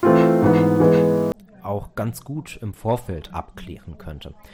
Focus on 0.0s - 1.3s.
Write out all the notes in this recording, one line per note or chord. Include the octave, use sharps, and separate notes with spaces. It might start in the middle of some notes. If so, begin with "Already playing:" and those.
E3 A3 C4 F4
G#2 E3 B3
E3 G#3 B3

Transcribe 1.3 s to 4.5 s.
auch ganz gut im Vorfeld abklären könnte.